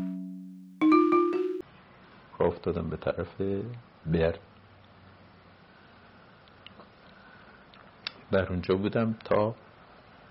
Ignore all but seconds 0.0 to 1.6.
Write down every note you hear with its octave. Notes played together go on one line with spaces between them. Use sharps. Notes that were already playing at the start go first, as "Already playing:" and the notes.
Already playing: F#3 C#4
D#4
F4
F4
F#4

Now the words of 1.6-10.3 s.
راه افتادم به طرف بر بر اونجا بودم تا